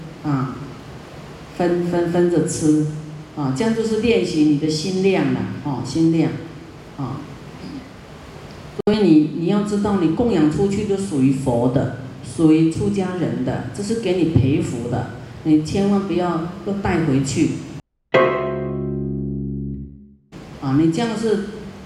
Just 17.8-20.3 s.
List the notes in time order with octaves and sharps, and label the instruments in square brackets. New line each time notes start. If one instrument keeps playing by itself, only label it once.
[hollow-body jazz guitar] C#2 F#4 C5 D#5 E5